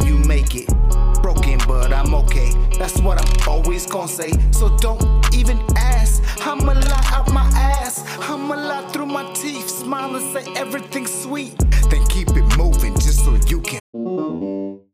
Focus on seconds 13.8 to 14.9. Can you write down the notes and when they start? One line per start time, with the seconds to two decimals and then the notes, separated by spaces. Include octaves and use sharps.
13.94 A#2
14.05 F#3
14.17 D#3
14.29 E2
14.40 G2